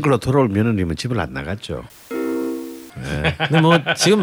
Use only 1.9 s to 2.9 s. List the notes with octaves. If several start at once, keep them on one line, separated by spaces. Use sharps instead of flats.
C4 E4 G4 A#4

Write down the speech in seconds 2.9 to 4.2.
예. 근데 뭐 지금